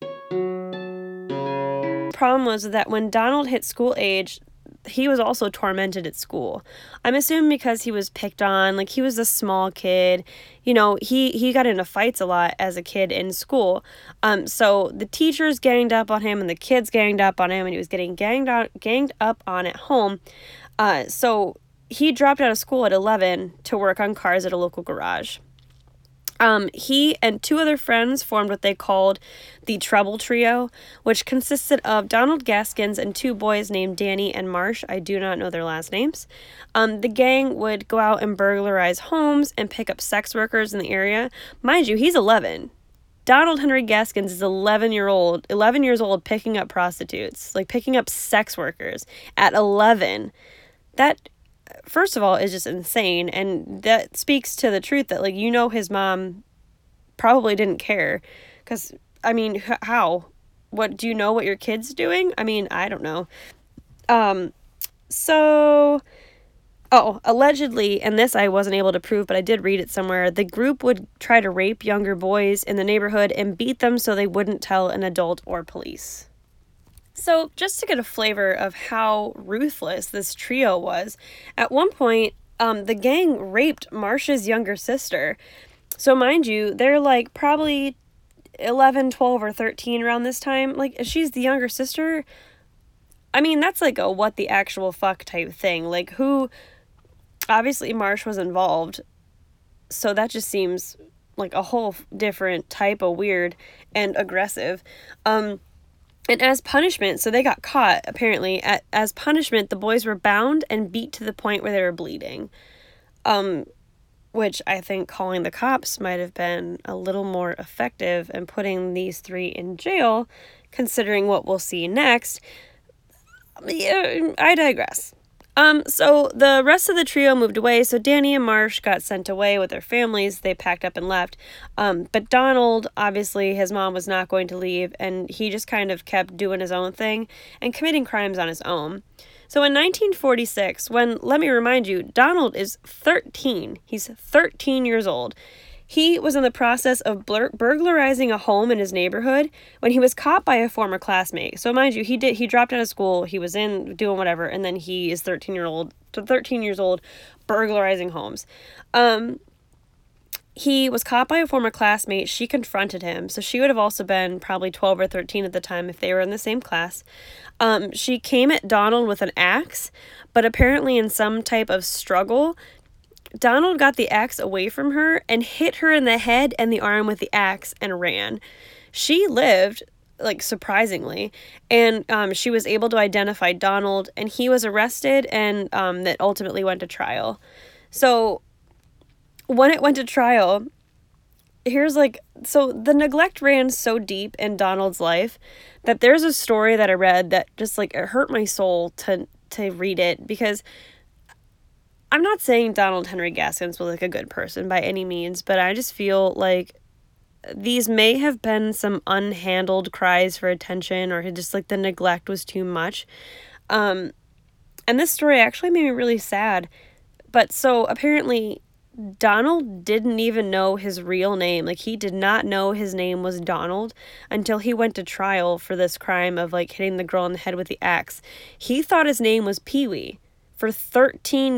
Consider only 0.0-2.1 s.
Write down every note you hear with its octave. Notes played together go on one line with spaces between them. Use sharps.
C#5
F#3
A5
C#3
G#5
E4